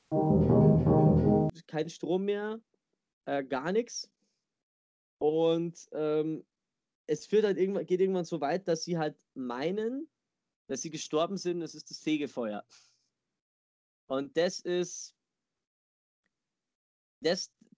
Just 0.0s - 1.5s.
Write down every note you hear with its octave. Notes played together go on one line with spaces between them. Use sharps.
D#3 G3
E1
D#2 D#3 G#3
E1
D#2 D#3 G#3
E1
D#3 G#3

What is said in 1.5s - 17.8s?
kein Strom mehr. Äh, gar nichts. Und ähm, es führt halt irgendwann, geht irgendwann so weit, dass sie halt meinen, dass sie gestorben sind. Das ist das Fegefeuer. Und das ist. Das,